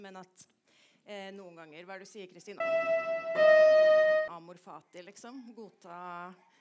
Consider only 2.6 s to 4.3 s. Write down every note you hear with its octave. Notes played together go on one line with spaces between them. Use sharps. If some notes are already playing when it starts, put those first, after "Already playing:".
Already playing: E5
D#5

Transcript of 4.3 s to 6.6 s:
Amor fati, liksom. Godta,